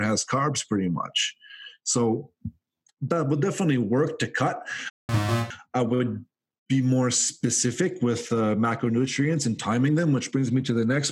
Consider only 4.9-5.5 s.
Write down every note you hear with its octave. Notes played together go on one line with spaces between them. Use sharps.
A#2
G#2
A#2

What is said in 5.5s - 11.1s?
I would be more specific with uh, macronutrients and timing them, which brings me to the next